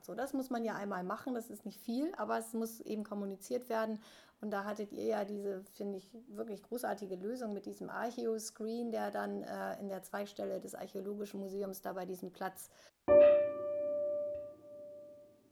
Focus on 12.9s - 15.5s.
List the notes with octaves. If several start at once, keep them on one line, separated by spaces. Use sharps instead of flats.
D5